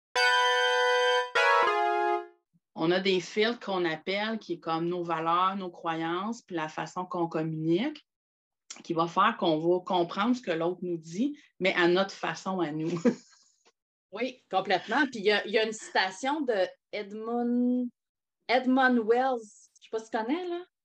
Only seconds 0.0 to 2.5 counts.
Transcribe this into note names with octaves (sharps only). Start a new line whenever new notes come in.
B4 F#5 A5 G6
A#4 B4 C#5 E5 G#5
F4 G#4